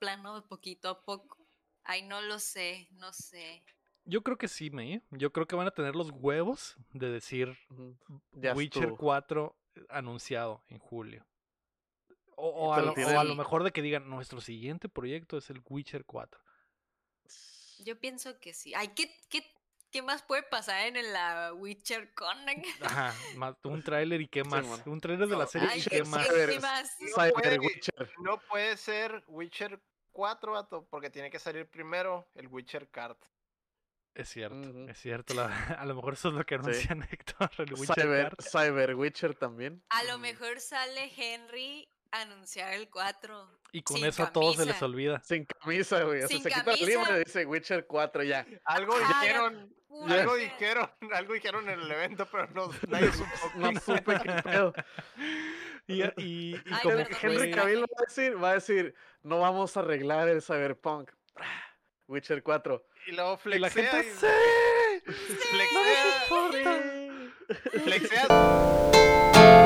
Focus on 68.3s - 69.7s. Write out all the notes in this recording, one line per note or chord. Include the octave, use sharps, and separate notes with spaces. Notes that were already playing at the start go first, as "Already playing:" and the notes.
Already playing: D3 F3 A3 C4 B4 D5 E5
A4 C5
C3 F3 A3 G#4